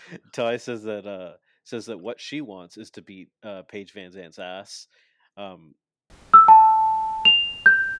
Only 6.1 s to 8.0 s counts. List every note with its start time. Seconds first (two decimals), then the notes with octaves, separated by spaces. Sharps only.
6.34 E6
6.48 A5
7.25 F7
7.66 G6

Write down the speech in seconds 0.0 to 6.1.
Ty says that uh says that what she wants is to beat uh Paige VanZant's ass. Um